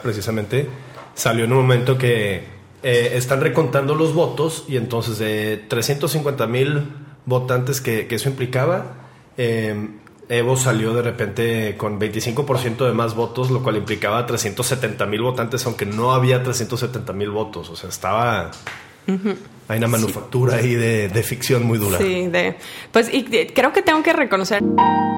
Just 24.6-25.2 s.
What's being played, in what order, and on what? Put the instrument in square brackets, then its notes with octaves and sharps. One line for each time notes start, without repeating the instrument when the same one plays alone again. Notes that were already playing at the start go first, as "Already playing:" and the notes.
Already playing: [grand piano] G#2 F3 A#3
G5 A#5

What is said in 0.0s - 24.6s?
precisamente salió en un momento que eh, están recontando los votos y entonces de 350 mil votantes que, que eso implicaba, eh, Evo salió de repente con 25% de más votos, lo cual implicaba 370 mil votantes, aunque no había 370 mil votos. O sea, estaba... Hay una manufactura ahí de, de ficción muy dura. Sí, de, pues y de- creo que tengo que reconocer